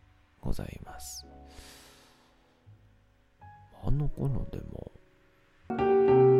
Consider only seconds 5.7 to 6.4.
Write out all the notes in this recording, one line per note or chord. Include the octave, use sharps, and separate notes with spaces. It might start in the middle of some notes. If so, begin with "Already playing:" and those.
Already playing: A#3 F#4
G4
C3 G4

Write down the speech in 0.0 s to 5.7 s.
ございます。あの頃でも、